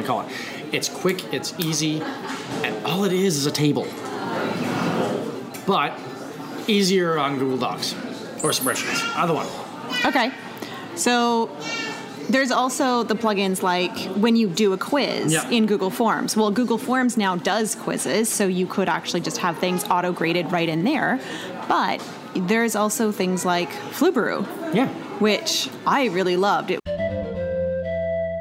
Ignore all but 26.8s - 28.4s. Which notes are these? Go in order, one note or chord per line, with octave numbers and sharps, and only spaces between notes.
F2 D5
G2 E5
G2 C5
F2 A#4
F2 C5
E5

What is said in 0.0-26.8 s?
to call it. It's quick, it's easy, and all it is is a table. But easier on Google Docs or spreadsheets. Either one. Okay. So there's also the plugins like when you do a quiz Yeah. in Google Forms. Well, Google Forms now does quizzes, so you could actually just have things auto graded right in there. But there's also things like Flubaroo, Yeah. which I really loved. It